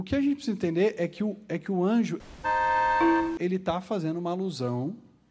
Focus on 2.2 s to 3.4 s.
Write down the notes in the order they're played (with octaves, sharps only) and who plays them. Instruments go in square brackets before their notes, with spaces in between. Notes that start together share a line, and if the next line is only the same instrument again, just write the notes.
[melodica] D#4 C5 A5
[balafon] E4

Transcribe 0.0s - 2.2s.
que a gente precisa entender é que o, é que o anjo